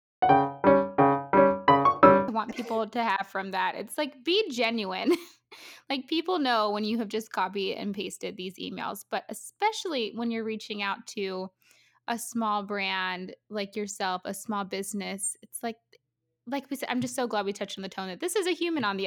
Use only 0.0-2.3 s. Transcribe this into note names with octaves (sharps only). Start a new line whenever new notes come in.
F#5
C#3 G5
G3 C#4
C#3 G5
G3 C#4
C#3 B5
C#6
G3 C#4 E6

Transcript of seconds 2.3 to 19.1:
want people to have from that. It's like be genuine. like people know when you have just copied and pasted these emails, but especially when you're reaching out to a small brand like yourself, a small business, it's like like we said, I'm just so glad we touched on the tone that this is a human on the